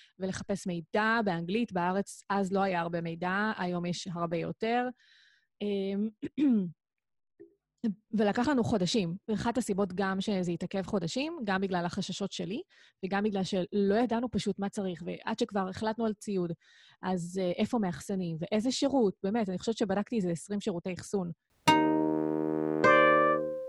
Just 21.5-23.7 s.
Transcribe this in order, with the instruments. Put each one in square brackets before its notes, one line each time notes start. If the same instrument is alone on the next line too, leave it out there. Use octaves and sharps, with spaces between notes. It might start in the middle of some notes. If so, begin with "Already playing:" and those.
[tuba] D#2 [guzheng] D#4
[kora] C5 [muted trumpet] D5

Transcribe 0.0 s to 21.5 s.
ולחפש מידע באנגלית. בארץ אז לא היה הרבה מידע, היום יש הרבה יותר. ולקח לנו חודשים. ואחת הסיבות גם שזה התעכב חודשים, גם בגלל החששות שלי, וגם בגלל שלא ידענו פשוט מה צריך, ועד שכבר החלטנו על ציוד, אז uh, איפה מאחסנים, ואיזה שירות, באמת, אני חושבת שבדקתי איזה 20 שירותי אחסון,